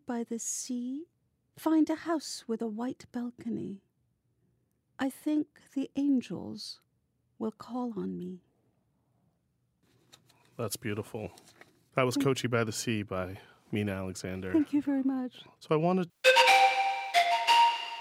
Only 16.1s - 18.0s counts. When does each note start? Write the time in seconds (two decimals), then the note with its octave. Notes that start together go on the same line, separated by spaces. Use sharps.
16.25 C5
16.36 A#5
16.47 G5
17.14 F5
17.31 A#5
17.48 A#5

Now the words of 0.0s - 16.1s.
by the sea. Find a house with a white balcony. I think the angels will call on me. That's beautiful. That was Kochi by the Sea by Meena Alexander. Thank you very much. So I wanted